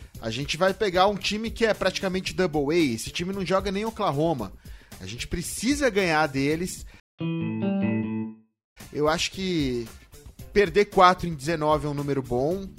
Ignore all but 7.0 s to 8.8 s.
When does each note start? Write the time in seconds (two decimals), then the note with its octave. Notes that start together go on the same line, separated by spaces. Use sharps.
7.21 E3
7.41 A2
7.62 G3
7.82 A2
8.04 A2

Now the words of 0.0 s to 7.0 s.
A gente vai pegar um time que é praticamente double A. Esse time não joga nem Oklahoma. A gente precisa ganhar deles.